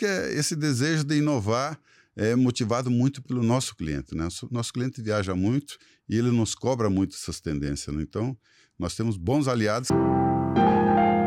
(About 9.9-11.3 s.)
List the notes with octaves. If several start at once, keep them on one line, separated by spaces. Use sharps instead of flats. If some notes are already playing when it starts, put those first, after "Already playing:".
Already playing: F2 C3 E3 G3
G#2 F3 A#3 G5
G#5
G#5
G5
F5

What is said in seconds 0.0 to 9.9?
é esse desejo de inovar é motivado muito pelo nosso cliente. Né? Nosso cliente viaja muito e ele nos cobra muito essas tendências. Né? Então, nós temos bons aliados,